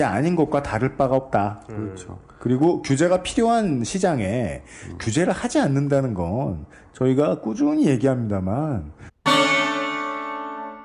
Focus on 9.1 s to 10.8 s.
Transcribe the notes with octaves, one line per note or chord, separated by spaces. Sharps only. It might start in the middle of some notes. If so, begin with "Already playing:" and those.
A3 C#4 D4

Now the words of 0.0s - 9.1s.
게 아닌 것과 다를 바가 없다. 그렇죠. 그리고 규제가 필요한 시장에 규제를 하지 않는다는 건 저희가 꾸준히 얘기합니다만